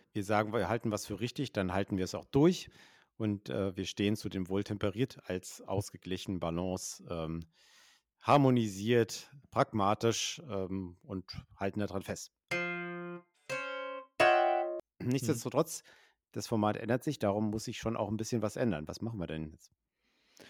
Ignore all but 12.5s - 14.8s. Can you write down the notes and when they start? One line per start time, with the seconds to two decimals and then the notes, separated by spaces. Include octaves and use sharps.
12.51 F3 C7
13.50 C#4 C5
14.20 F4 C#5 D#5 E5 F#5 G5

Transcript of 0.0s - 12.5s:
wir sagen, wir halten was für richtig, dann halten wir es auch durch und äh, wir stehen zu dem wohltemperiert als ausgeglichen Balance. Ähm, harmonisiert, pragmatisch ähm, und halten daran fest.